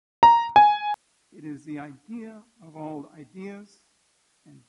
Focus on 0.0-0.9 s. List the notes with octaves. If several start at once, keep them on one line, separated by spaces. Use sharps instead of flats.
A#5
G#5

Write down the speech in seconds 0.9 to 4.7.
It is the idea of all ideas. And